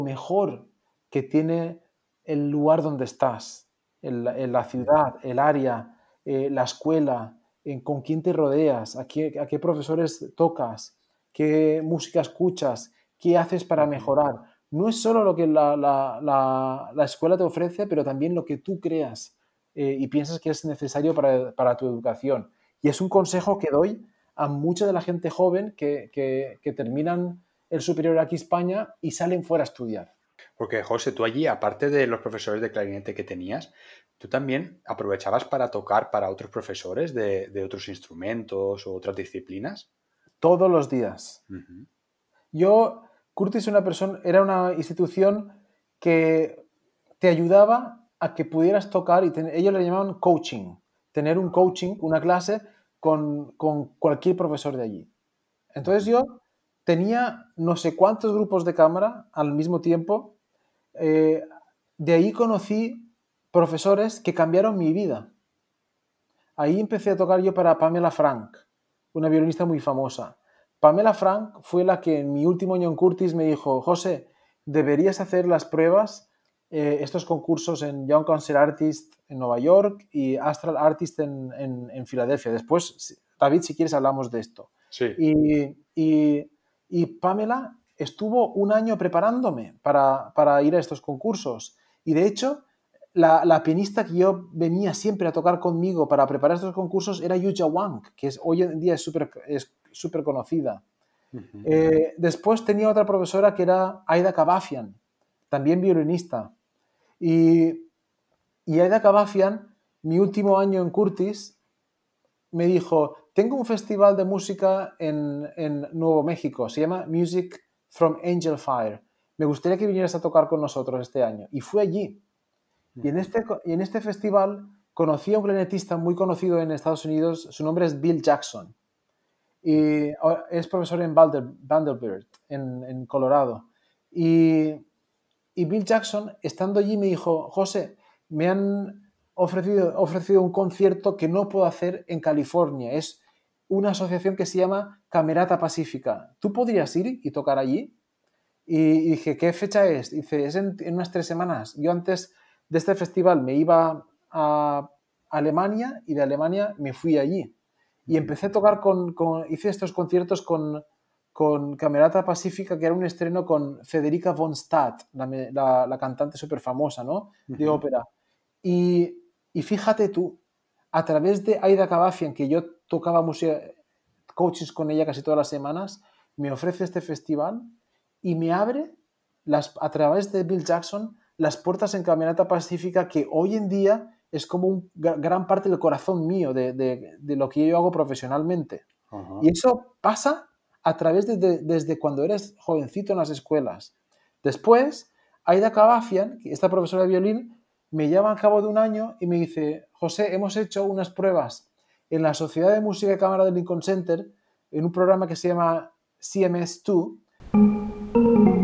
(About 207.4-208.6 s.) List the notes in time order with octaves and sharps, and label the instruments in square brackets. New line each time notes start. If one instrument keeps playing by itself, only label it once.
[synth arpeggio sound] G#3 G#4
A#3 A#4
A#3 A#4
G#3 G#4
F#3 F#4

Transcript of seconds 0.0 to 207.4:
mejor que tiene el lugar donde estás, en la, ciudad, el área, eh, la escuela, con quién te rodeas, a qué, a qué profesores tocas, qué música escuchas, qué haces para mejorar. No es solo lo que la, la, la, escuela te ofrece, pero también lo que tú creas eh, y piensas que es necesario para, para, tu educación. Y es un consejo que doy a mucha de la gente joven que, que, que terminan el superior aquí en España y salen fuera a estudiar. Porque, José, tú allí, aparte de los profesores de clarinete que tenías, ¿Tú también aprovechabas para tocar para otros profesores de, otros instrumentos o otras disciplinas? Todos los días. Yo, Curtis una persona, era una institución que te ayudaba a que pudieras tocar y ellos le llamaban coaching, tener un coaching, una clase con, con cualquier profesor de allí. Entonces yo tenía no sé cuántos grupos de cámara al mismo tiempo. Eh, de ahí conocí profesores que cambiaron mi vida. Ahí empecé a tocar yo para Pamela Frank, una violinista muy famosa. Pamela Frank fue la que en mi último año en Curtis me dijo, José, deberías hacer las pruebas, eh, estos concursos en Young Concert Artist en Nueva York y Astral Artist en, en, Filadelfia. Después, David, si quieres, hablamos de esto. Sí. Y, y, y Pamela estuvo un año preparándome para, para, ir a estos concursos. Y de hecho, la, la, pianista que yo venía siempre a tocar conmigo para preparar estos concursos era Yuja Wang, que es, hoy en día es súper es super conocida. eh, después tenía otra profesora que era Aida Kabafian, también violinista. Y, y Aida Kabafian, mi último año en Curtis, me dijo, tengo un festival de música en, en Nuevo México, se llama Music from Angel Fire. Me gustaría que vinieras a tocar con nosotros este año. Y fui allí. Y en este, y en este festival conocí a un clarinetista muy conocido en Estados Unidos, su nombre es Bill Jackson. Y es profesor en Vanderbilt, en, en Colorado. Y, y, Bill Jackson, estando allí, me dijo, José, me han ofrecido, ofrecido un concierto que no puedo hacer en California. Es una asociación que se llama Camerata Pacífica. ¿Tú podrías ir y tocar allí? Y, dije, ¿qué fecha es? Dice, es en, en unas tres semanas. Yo antes de este festival me iba a Alemania y de Alemania me fui allí. Y empecé a tocar con, con hice estos conciertos con, con Camerata Pacífica, que era un estreno con Federica von Stadt, la, la, la cantante súper famosa, ¿no? De uh -huh. ópera. Y, y, fíjate tú, a través de Aida Kabafian, que yo tocaba música, coaches con ella casi todas las semanas, me ofrece este festival y me abre las, a través de Bill Jackson las puertas en Camerata Pacífica que hoy en día es como un, gran parte del corazón mío de, de, de lo que yo hago profesionalmente. Uh -huh. Y eso pasa a través de, de, desde cuando eres jovencito en las escuelas. Después, Aida Kabafian, esta profesora de violín, me llama al cabo de un año y me dice, José, hemos hecho unas pruebas en la Sociedad de Música y Cámara del Lincoln Center, en un programa que se llama CMS2,